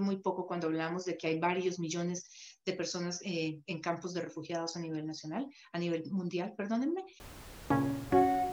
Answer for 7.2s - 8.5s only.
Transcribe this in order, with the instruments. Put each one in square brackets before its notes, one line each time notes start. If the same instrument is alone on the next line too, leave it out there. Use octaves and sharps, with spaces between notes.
[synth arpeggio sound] A#2 C#3 C#4
[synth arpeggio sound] C#4 [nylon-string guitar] F#4 [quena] F#5